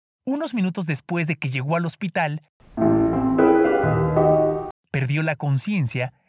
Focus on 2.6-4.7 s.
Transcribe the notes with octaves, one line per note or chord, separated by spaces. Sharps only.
A1 A2
C4
E4 G#4 A#4 B4 C#5 G5
G4 B4 F5
D#2
D#4 F#4 G4 D#5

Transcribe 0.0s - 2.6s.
Unos minutos después de que llegó al hospital,